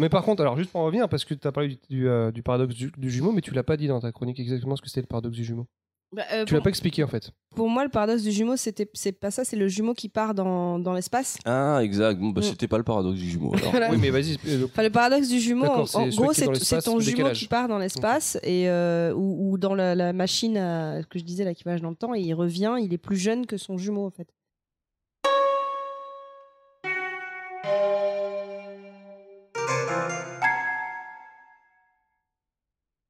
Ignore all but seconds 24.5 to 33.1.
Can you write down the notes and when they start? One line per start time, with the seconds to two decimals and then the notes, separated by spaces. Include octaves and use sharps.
25.24 C#5
26.84 F#4
27.64 G3
29.55 G4 A#4
29.67 B4 C5 D5 F#5 G#5 A5
29.88 E3 F3
30.09 F5
30.42 F#5 A5 A#5 G#6 C7